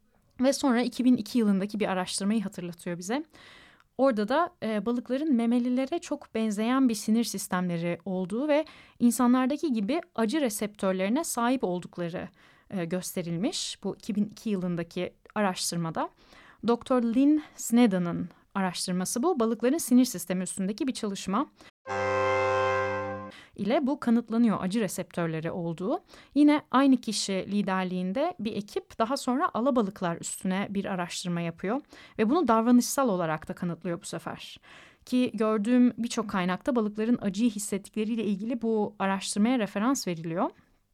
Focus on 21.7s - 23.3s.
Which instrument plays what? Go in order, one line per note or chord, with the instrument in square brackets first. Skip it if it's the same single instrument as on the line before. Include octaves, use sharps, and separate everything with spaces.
[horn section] G2 C5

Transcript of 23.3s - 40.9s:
ile bu kanıtlanıyor acı reseptörleri olduğu. Yine aynı kişi liderliğinde bir ekip daha sonra alabalıklar üstüne bir araştırma yapıyor ve bunu davranışsal olarak da kanıtlıyor bu sefer. Ki gördüğüm birçok kaynakta balıkların acıyı hissettikleriyle ilgili bu araştırmaya referans veriliyor.